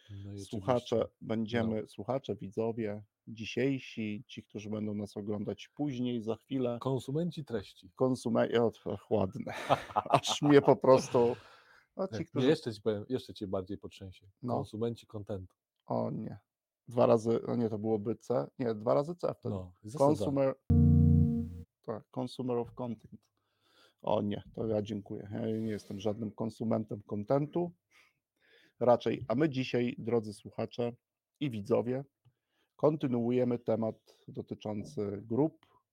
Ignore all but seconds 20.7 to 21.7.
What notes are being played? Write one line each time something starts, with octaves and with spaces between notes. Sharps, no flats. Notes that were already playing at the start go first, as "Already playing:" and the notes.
Already playing: F2 D3 A#3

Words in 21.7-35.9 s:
tak, consumer of content, o nie, to ja dziękuję, ja nie jestem żadnym konsumentem kontentu, raczej, a my dzisiaj, drodzy słuchacze i widzowie, kontynuujemy temat dotyczący grup